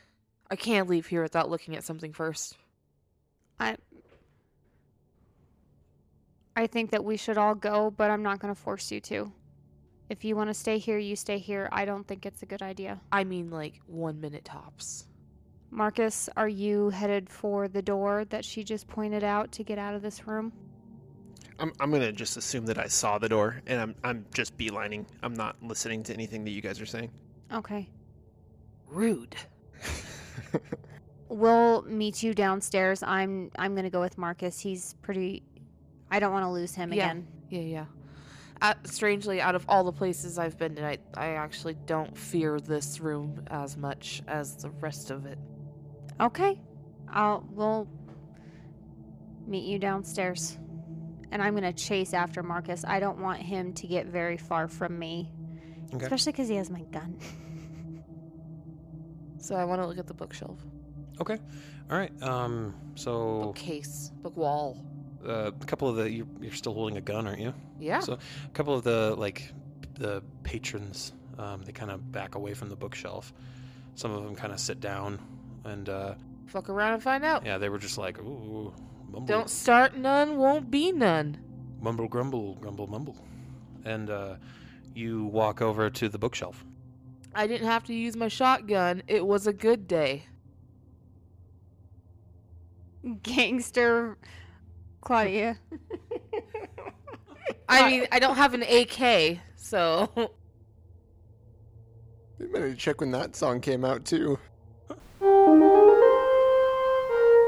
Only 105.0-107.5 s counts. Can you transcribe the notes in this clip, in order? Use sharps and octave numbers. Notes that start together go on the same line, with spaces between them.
G4
D#4
G4
G#4
A#4
C5
A#4